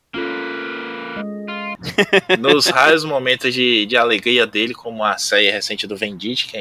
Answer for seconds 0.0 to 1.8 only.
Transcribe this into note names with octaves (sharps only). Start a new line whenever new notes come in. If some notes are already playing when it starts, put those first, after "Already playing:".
A#3 C#4 F4 A4 B4
G#3 D#5
F4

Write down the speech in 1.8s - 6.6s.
Nos raros momentos de, de alegria dele, como a série recente do Vendit, que a